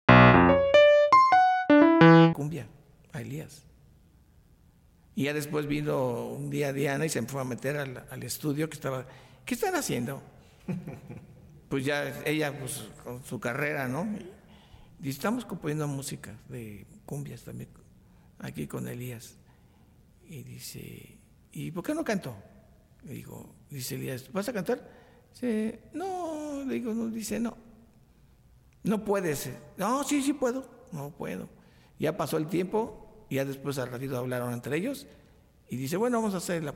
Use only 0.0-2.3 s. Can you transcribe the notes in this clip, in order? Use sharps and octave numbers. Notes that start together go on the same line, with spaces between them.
B1
F2
C#5
D5
C6
F#5
D4
E4
E3